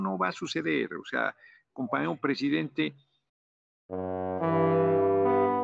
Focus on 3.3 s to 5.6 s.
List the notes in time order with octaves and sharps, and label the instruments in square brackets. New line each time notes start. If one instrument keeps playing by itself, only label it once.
[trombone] F#2
[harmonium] G2 [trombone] E3
[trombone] B3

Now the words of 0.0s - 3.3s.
no va a suceder. O sea, compañero presidente,